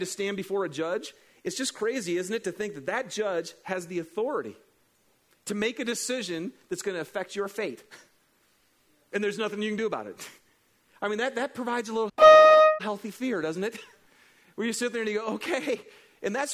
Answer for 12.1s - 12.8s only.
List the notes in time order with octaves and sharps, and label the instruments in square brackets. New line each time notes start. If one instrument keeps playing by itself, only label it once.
[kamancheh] D#5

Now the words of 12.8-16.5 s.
healthy fear, doesn't it? Where you sit there and you go, okay. And that's